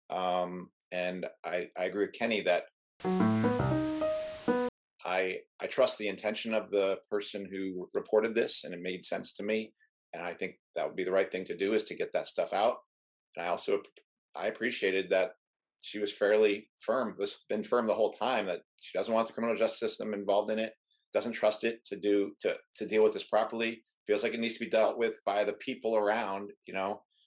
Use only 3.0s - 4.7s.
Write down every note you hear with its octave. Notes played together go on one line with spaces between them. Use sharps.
F#3
A2
B3
C2
D#4
D#5
B3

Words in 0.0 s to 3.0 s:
Um and i i agree with kenny that